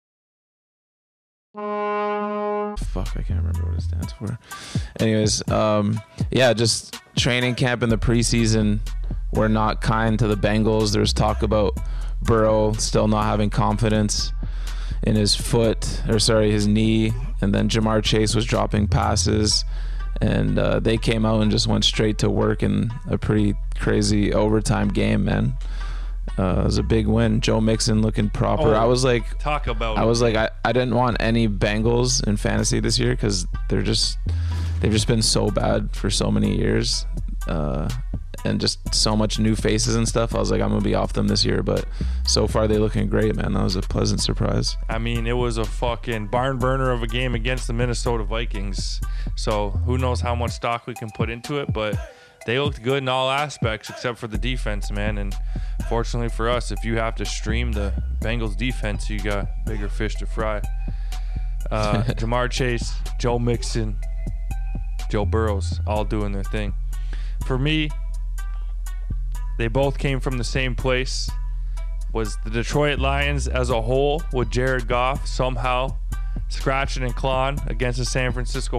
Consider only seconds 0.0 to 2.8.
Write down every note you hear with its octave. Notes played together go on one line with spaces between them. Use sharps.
G#3
G#3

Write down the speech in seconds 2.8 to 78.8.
fuck, I can't remember what it stands for. Anyways, um, yeah, just training camp in the preseason were not kind to the Bengals. There's talk about Burrow still not having confidence in his foot, or sorry, his knee, and then Ja'Marr Chase was dropping passes, and uh, they came out and just went straight to work in a pretty crazy overtime game, man. Uh, it was a big win. Joe Mixon looking proper. Oh, I was like, Talk about I was like, I, I didn't want any Bengals in fantasy this year because they're just they've just been so bad for so many years, uh, and just so much new faces and stuff. I was like, I'm gonna be off them this year, but so far they looking great, man. That was a pleasant surprise. I mean, it was a fucking barn burner of a game against the Minnesota Vikings. So who knows how much stock we can put into it, but they looked good in all aspects except for the defense, man. And fortunately for us, if you have to stream the Bengals defense, you got bigger fish to fry. Uh, Ja'Marr Chase, Joe Mixon, Joe Burrows, all doing their thing. For me, they both came from the same place was the Detroit Lions as a whole with Jared Goff somehow scratching and clawing against the San Francisco